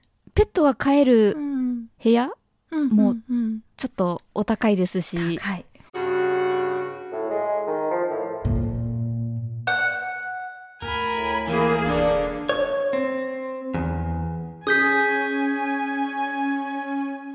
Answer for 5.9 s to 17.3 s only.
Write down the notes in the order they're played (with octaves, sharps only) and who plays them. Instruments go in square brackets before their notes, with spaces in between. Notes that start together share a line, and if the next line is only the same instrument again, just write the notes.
[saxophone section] G2 C#3 F#4
[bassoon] A2
G#3
D#3
F3
A2
[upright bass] A#2
[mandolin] F#5
[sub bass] D2 [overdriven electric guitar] A#4 [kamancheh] G#5 B5
[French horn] A2
[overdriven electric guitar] E3 [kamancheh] A#3 G#4 [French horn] A#4
[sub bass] E1 [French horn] D4 [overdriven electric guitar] A4 D5
[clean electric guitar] C#5
C4
E2
[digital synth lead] C#4 [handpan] G#4 [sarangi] G#5 [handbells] D#6 G6 B6